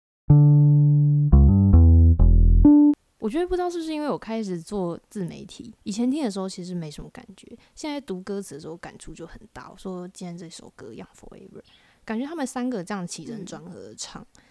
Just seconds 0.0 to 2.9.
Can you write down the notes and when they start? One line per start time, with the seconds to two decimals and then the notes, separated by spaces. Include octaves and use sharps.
0.30 D3
1.33 C#2
1.48 G2
1.73 E2
2.19 E1
2.65 D4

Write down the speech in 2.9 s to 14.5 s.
我觉得不知道是不是因为我开始做自媒体，以前听的时候其实没什么感觉，现在读歌词的时候感触就很大。我说今天这首歌《Young Forever》，感觉他们三个这样起承转合的唱。